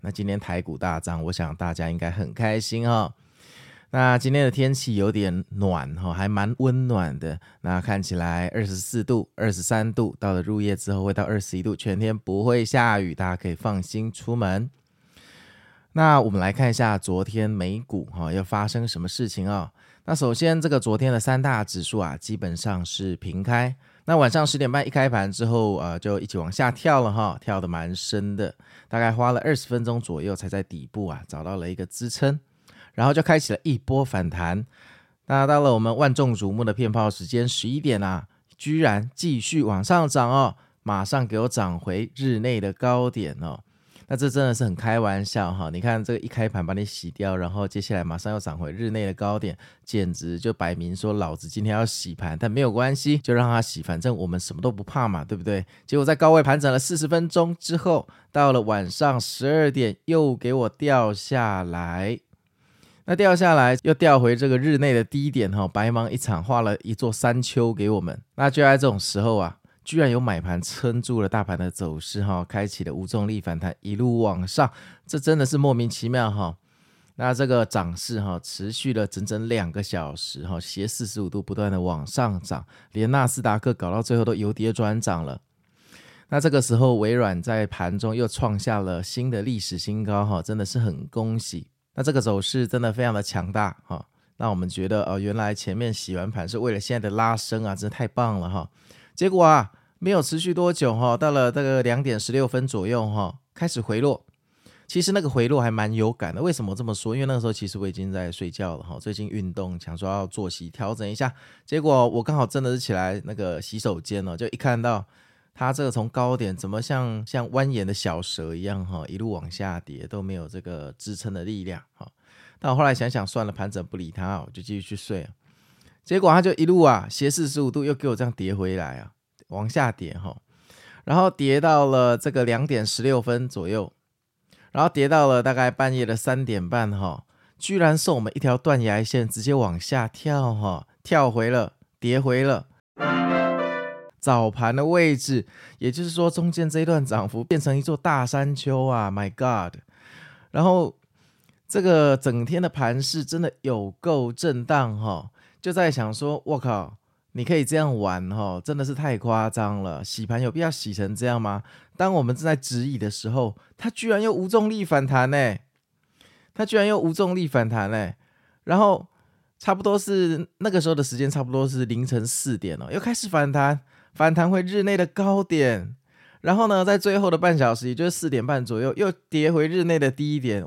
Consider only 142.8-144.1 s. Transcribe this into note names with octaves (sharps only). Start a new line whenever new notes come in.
D3 F3 C4 D5 F5
C5 E5
B4 D5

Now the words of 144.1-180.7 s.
早盘的位置，也就是说，中间这一段涨幅变成一座大山丘啊！My God！然后这个整天的盘势真的有够震荡哈，就在想说，我靠，你可以这样玩哈，真的是太夸张了！洗盘有必要洗成这样吗？当我们正在质疑的时候，它居然又无重力反弹呢！它居然又无重力反弹呢！然后差不多是那个时候的时间，差不多是凌晨四点哦，又开始反弹。反弹回日内的高点，然后呢，在最后的半小时，也就是四点半左右，又跌回日内的低点。